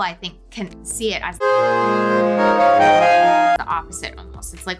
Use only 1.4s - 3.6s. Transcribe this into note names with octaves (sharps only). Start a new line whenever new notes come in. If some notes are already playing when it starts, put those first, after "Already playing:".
Already playing: G#4 C5
A#2
G#3
F3
D#4 A#4 C#5
C#5 F5
G#2
D#5 G5
F3
F5 G#5
D#4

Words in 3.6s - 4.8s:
the opposite almost. It's like,